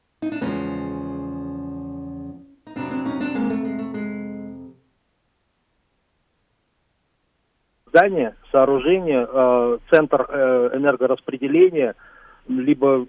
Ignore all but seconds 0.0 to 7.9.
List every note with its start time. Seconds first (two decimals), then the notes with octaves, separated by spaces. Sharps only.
0.22 D#4
0.32 D4
0.41 E2 C#3 F3 G#3 B3 C#4
2.67 D#4
2.76 F2 C3 D#3 F#3 C4 D4
2.91 C4 D4
3.05 C#4 D#4
3.20 C4 D4
3.35 G#3 A#3
3.50 A3
3.64 G#3
3.79 A3
3.94 G#3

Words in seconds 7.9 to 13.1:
здание, сооружение, центр энергораспределения, либо